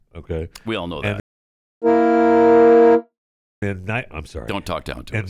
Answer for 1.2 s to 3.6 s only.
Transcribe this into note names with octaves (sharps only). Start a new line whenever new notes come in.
A#3 E4 A#4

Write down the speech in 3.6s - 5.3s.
and then, ni- I'm sorry, Don't talk down to in us.